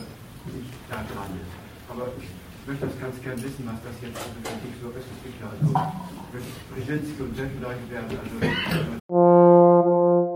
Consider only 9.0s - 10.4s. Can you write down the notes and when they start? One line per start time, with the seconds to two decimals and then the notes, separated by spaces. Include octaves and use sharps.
9.12 F3
9.84 F3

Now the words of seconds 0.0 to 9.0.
nicht da dran ist. Aber ich möchte das ganz gern wissen, was das jetzt also wirklich so ist. Es gibt ja also Brzezinski und solche Leute werden also immer